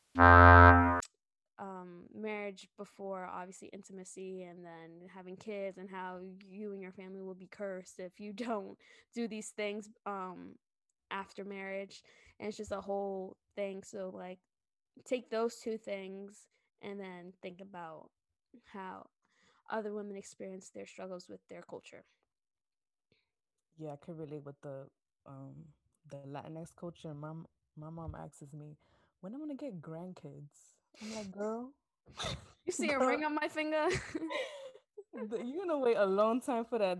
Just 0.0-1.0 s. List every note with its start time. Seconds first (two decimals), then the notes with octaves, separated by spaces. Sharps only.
0.17 F2